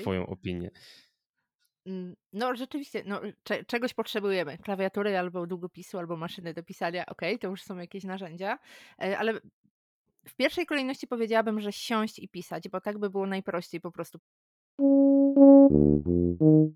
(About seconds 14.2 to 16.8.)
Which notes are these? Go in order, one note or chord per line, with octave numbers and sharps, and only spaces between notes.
C#4
C#4
D2
F2
D#3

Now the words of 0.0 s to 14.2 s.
twoją opinię. Mm, no rzeczywiście, no, cze czegoś potrzebujemy. Klawiatury albo długopisu, albo maszyny do pisania, ok, to już są jakieś narzędzia, e, ale w pierwszej kolejności powiedziałabym, że siąść i pisać, bo tak by było najprościej po prostu